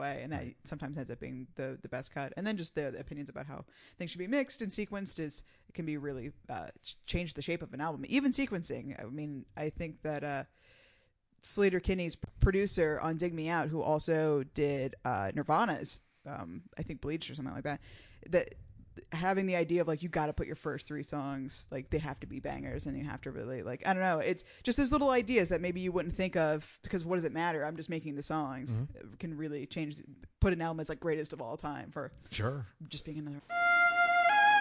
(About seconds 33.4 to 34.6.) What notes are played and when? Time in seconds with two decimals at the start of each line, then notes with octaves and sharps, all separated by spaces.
33.53 F5
34.29 G#5